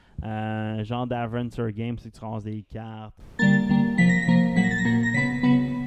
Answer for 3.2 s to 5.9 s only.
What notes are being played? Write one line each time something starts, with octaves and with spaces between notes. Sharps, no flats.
D3 G3 A#3 A6
D3 G3 A#3
C3 F3 A#3 B6
A#6
B6
C3 F3 A#3
A#2 F#3 A#3 B6
A#6
A6
A#6
A#2 F#3 A#3
A#6
C#3 F#3 B3 B6
C#3 F#3 B3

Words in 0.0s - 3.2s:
Euh, genre d'adventure game, c'est que tu ramasses des cartes.